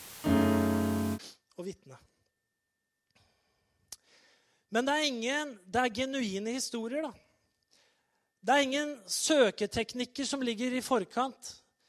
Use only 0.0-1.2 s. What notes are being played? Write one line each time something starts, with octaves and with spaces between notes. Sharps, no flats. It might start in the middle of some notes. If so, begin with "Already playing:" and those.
F#2 C#3 A3 D#4